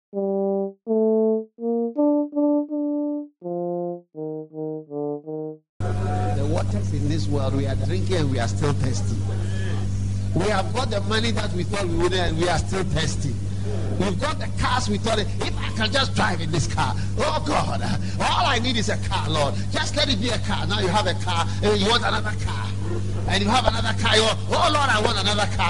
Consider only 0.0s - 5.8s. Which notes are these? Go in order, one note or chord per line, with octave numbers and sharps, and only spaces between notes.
G3
A3
A#3
D4
D4
D4
F3
D#3
D#3
D3
D#3